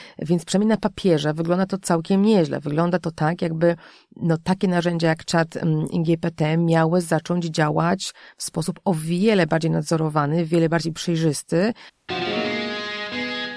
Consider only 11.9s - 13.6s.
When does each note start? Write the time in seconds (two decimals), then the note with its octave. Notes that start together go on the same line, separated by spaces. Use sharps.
12.10 F3 F#4
12.18 F4
12.22 F3 G#3
12.32 F#3 A#3
12.44 G#3 A#3
13.12 G#3 B3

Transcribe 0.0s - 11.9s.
Więc przynajmniej na papierze wygląda to całkiem nieźle. Wygląda to tak, jakby no, takie narzędzia jak czat GPT miały zacząć działać w sposób o wiele bardziej nadzorowany, wiele bardziej przejrzysty